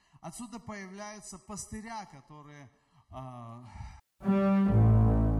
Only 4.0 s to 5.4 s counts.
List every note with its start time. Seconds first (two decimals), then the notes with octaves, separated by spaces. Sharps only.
4.23 G3
4.72 A1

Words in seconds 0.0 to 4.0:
Отсюда появляются пастыря, которые а,